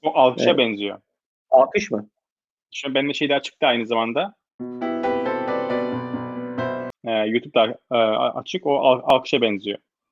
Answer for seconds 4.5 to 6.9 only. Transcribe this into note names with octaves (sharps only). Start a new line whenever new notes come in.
B2
B3 E4 G4
C2 G4 B4
B2 A4 C5
C2 B4 D5
B2 B4 D5
B1
B1
B3
B1 C5 E5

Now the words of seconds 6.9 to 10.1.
Ee, YouTube'da e, açık. O al- alkışa benziyor.